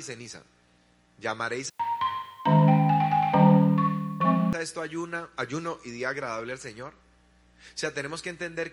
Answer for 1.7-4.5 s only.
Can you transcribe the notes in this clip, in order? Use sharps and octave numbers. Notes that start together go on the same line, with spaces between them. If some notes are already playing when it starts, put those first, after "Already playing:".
A#5
C6
D#3 G#3 C#4 A#5
G5
G#5
G5
G#5
G5
D#3 G3 C#4 A#5
C#6
F3 G#3 C4 C#6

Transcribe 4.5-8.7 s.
a esto ayuna, ayuno y día agradable al Señor? O sea, tenemos que entender